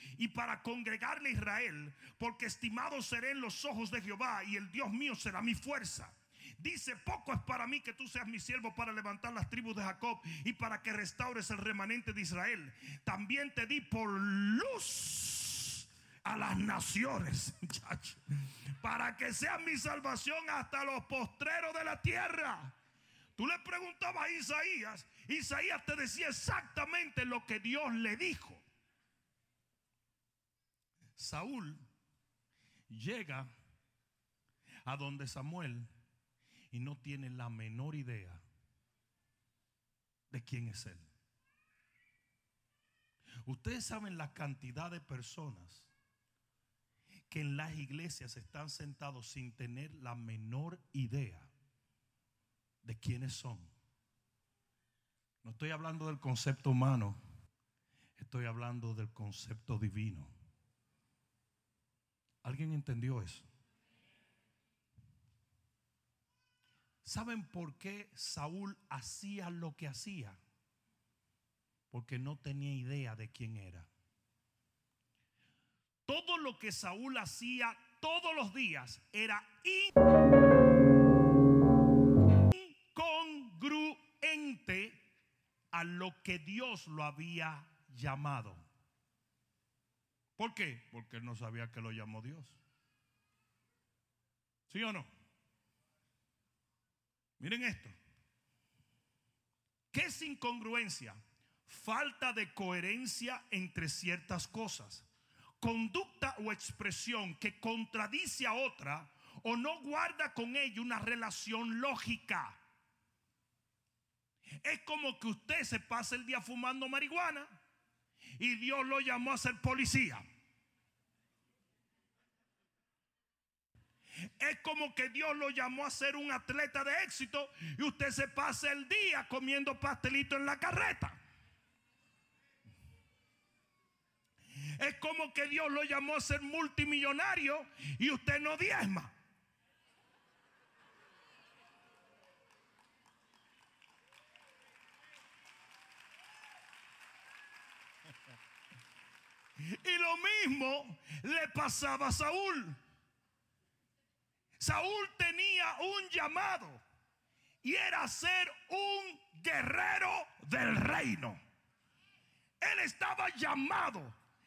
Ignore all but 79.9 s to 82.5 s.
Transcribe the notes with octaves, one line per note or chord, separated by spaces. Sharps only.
D#2 C#5
D#5
C#3
C#5
D#2 C5
C#3
D#2
C#3
D#2
C#3
G1